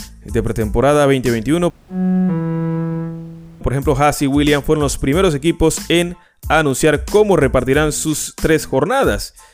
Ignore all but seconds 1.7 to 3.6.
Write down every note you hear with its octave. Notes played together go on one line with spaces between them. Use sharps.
F#3
E3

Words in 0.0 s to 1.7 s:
de pretemporada 2021.